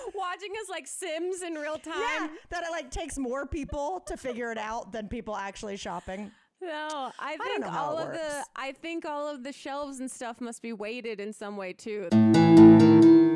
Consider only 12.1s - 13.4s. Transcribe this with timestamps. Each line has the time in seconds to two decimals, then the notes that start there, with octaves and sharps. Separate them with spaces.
12.12 A2
12.34 E3
12.57 A2
12.80 D#3
13.02 D#3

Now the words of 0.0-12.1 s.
watching us like Sims in real time. yeah, that it like takes more people to figure it out than people actually shopping. No, I think how all of the. I think all of the shelves and stuff must be weighted in some way too